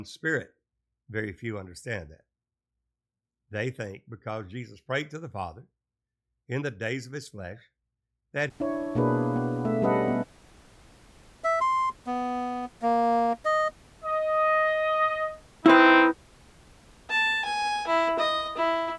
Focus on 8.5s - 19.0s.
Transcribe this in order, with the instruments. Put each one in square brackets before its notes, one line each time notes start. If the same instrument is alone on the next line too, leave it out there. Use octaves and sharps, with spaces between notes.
[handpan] D4 E4 C#5
B2 A#3 D4 G#4 B4
B3
A3 E5
G3 C#4 A4 B4 D#5 F#5
B3
[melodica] E5
C6
B3
A#3
D#5
[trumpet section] D#5
[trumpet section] C4 D#4 [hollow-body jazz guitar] E4 B4
[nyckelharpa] A5
G#5
E4
D#5
E4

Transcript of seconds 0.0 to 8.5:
Spirit. Very few understand that. They think because Jesus prayed to the Father in the days of his flesh that